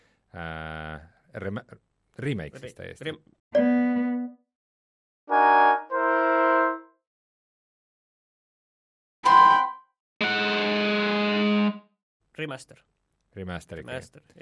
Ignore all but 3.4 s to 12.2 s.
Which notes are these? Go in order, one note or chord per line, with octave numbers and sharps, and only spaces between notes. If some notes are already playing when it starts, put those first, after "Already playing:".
B3 D5
D4 D#4 F#4 A#4 G#5
E4 A#4 C5
C4 F#5 G5 B5 C6
G#3 F#5